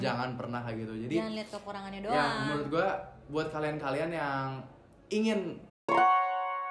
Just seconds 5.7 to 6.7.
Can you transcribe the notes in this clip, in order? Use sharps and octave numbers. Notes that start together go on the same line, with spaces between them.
C#5 F#5 A#5 C6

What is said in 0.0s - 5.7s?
jangan pernah kayak gitu. Jadi jangan lihat kekurangannya doang Ya, menurut gua buat kalian-kalian yang ingin